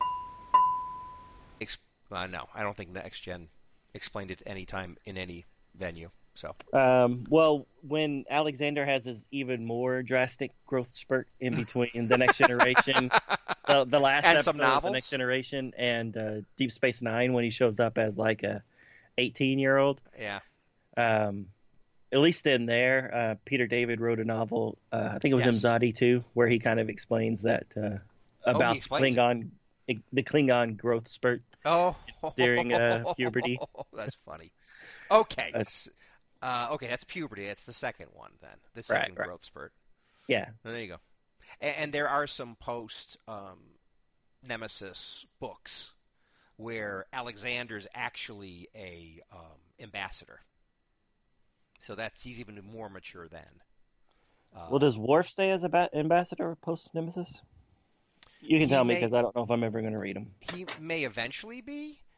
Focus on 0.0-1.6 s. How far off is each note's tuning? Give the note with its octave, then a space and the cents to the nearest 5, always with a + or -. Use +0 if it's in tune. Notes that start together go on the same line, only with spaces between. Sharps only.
B5 +15
B5 +25